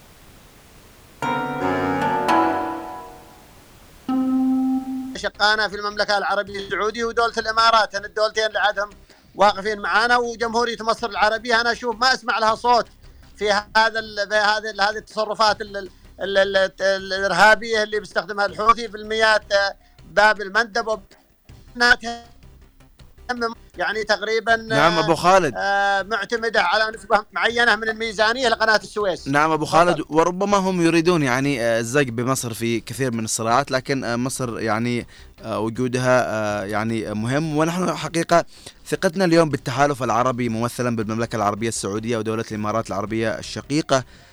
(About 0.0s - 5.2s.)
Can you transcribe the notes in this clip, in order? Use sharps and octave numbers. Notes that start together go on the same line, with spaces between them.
D3 B3 C4 A#4
F#2
A#3 D4
F#3 A#3 C#4 D4 E4 B4
C4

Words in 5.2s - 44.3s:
اشقائنا في المملكة العربية السعودية ودولة الإمارات. هن الدولتين اللي عادهم واقفين معانا وجمهورية مصر العربية أنا أشوف ما أسمع لها صوت. في هذا في هذه هذه التصرفات ال- ال- ال- ال- الإرهابية اللي بيستخدمها الحوثي في المياه آه، باب المندب وب- إنها تهم يعني تقريبا نعم أبو خالد. آه، معتمدة على نسبة معينة من الميزانية لقناة السويس. نعم أبو خالد وربما هم يريدون يعني آه، الزق بمصر في كثير من الصراعات لكن آه، مصر يعني آه، وجودها آه، يعني مهم. ونحن حقيقة ثقتنا اليوم بالتحالف العربي ممثلا بالمملكة العربية السعودية ودولة الإمارات العربية الشقيقة